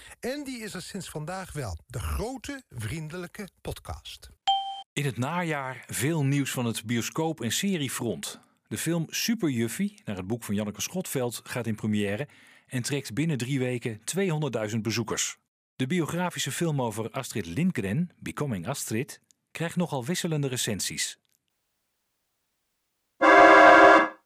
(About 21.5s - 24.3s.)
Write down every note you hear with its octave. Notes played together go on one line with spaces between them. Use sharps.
D#4 E4 G4 C5 C#5 F5